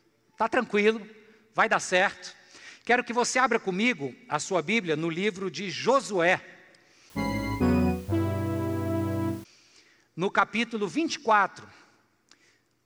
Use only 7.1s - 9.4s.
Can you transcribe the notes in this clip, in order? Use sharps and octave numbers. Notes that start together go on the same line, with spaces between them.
A1 G#2 C#4 B5 C7
E2 C#3 F#3 B3 F#4 D#7
G2 B2 E4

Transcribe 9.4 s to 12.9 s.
no capítulo 24.